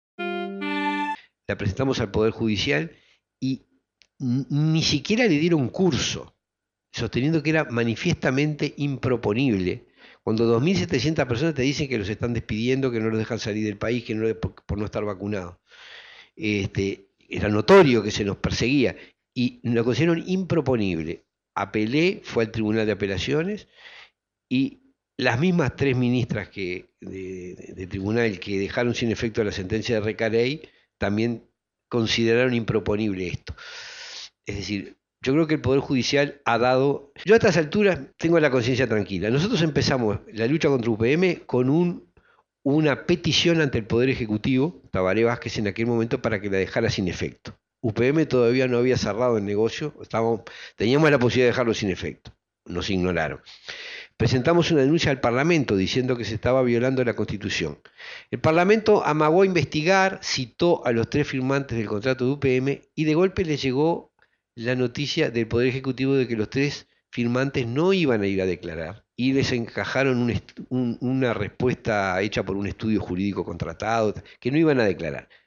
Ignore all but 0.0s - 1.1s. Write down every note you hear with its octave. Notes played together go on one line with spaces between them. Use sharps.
G3 F4
D4 A5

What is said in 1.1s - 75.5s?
La presentamos al Poder Judicial y ni siquiera le dieron curso, sosteniendo que era manifiestamente improponible. Cuando 2.700 personas te dicen que los están despidiendo, que no los dejan salir del país, que no por, por no estar vacunados. Este, era notorio que se nos perseguía y lo consideraron improponible. Apelé, fue al Tribunal de Apelaciones y las mismas tres ministras que, de, tribunal que dejaron sin efecto la sentencia de Recarey también consideraron improponible esto. Es decir, yo creo que el Poder Judicial ha dado... Yo a estas alturas tengo la conciencia tranquila. Nosotros empezamos la lucha contra UPM con un, una petición ante el Poder Ejecutivo, Tabaré Vázquez en aquel momento, para que la dejara sin efecto. UPM todavía no había cerrado el negocio, estábamos, teníamos la posibilidad de dejarlo sin efecto, nos ignoraron. Presentamos una denuncia al Parlamento diciendo que se estaba violando la Constitución. El Parlamento amagó a investigar, citó a los tres firmantes del contrato de UPM y de golpe le llegó la noticia del Poder Ejecutivo de que los tres firmantes no iban a ir a declarar y les encajaron una respuesta hecha por un estudio jurídico contratado que no iban a declarar.